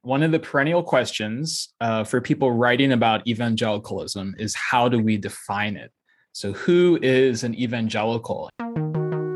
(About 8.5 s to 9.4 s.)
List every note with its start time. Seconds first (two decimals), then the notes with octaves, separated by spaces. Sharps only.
8.59 A#3
8.76 D#3
8.95 D#3 F#4
9.12 D#3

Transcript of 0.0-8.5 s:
One of the perennial questions uh, for people writing about evangelicalism is how do we define it? So, who is an evangelical?